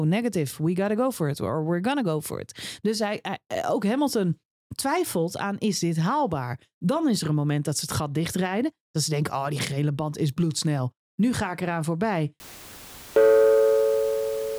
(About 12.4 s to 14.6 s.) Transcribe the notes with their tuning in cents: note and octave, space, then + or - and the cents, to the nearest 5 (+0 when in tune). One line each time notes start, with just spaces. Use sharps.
A4 +0 C#5 +0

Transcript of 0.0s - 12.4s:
Negative. We gotta go for it. Or we're gonna go for it. Dus hij, ook Hamilton twijfelt aan: is dit haalbaar? Dan is er een moment dat ze het gat dichtrijden. Dat ze denken: oh, die gele band is bloedsnel. Nu ga ik eraan voorbij.